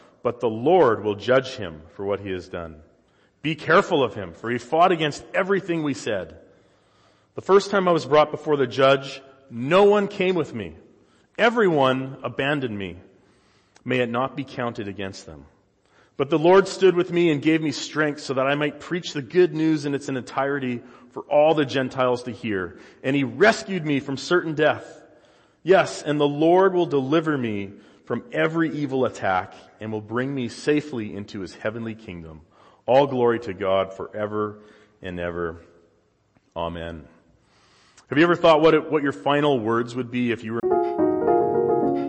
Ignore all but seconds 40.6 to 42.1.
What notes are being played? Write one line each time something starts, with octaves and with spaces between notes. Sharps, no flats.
F#4
F4 G#4
D#4 F#4
A#4
F4 G#4
F4 G#4
F#4 A#4
F4 G#4
C#4 F4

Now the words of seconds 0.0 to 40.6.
but the Lord will judge him for what he has done. Be careful of him, for he fought against everything we said. The first time I was brought before the judge, no one came with me. Everyone abandoned me. May it not be counted against them. But the Lord stood with me and gave me strength so that I might preach the good news in its entirety for all the Gentiles to hear. And he rescued me from certain death. Yes, and the Lord will deliver me from every evil attack and will bring me safely into his heavenly kingdom. All glory to God forever and ever. Amen. Have you ever thought what, it, what your final words would be if you were